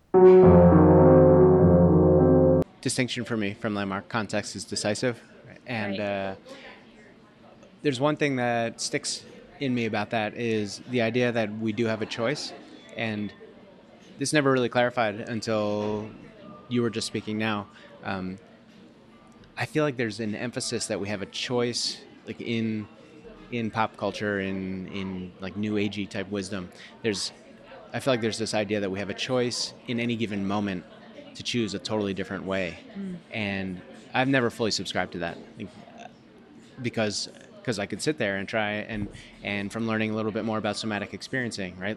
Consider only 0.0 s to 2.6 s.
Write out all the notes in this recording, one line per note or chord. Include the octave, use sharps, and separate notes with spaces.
F#3
F2
D#3
C4
F#3
F2
D#3
C4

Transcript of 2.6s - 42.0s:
distinction for me from Landmark. Context is decisive. And right. uh, there's one thing that sticks in me about that is the idea that we do have a choice. And this never really clarified until you were just speaking now. Um, I feel like there's an emphasis that we have a choice, like in in pop culture, in in like new agey type wisdom. There's I feel like there's this idea that we have a choice in any given moment to choose a totally different way, mm. and I've never fully subscribed to that because because I could sit there and try and and from learning a little bit more about somatic experiencing, right?